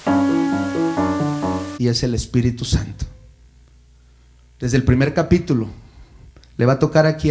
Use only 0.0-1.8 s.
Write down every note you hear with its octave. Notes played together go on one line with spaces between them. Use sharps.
G2 C#4
E3
G2
E3
F#2 D4
D3
F#2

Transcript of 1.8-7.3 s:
y es el Espíritu Santo. Desde el primer capítulo, le va a tocar aquí